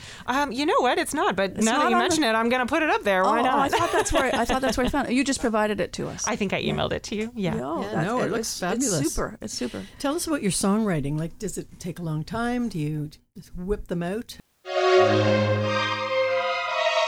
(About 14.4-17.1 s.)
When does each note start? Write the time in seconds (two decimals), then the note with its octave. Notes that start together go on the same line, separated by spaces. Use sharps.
14.63 F#4 C#5 D#5 F5
14.95 G#2 C5
15.59 A#5 C6 D6 D#6 G6
15.96 C5 C6
16.25 F5 B5 D#6
16.64 D#5 E5 A#5 C#6 D#6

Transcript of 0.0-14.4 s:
um, you know what? It's not, but It's now not that you on the- mention it, I'm going to put it up there. Why oh, not? I thought that's where I thought that's where I found it. You just provided it to us. I think I emailed it to you. Yeah. No, Yeah, no, it it's- looks fabulous. It's super. It's super. Tell us about your songwriting. Like, does it take a long time? Do you just whip them out?